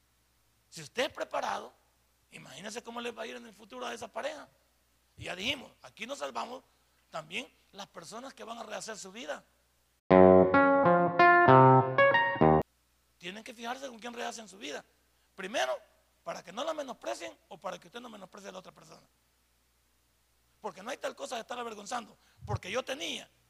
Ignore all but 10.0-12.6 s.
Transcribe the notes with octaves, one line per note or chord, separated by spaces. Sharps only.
F#2
C#4
F3
F4
C3
C#5
A#5
D#2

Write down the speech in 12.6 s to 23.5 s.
Tienen que fijarse con quién rehacen su vida. Primero, para que no la menosprecien o para que usted no menosprecie a la otra persona. Porque no hay tal cosa de estar avergonzando. Porque yo tenía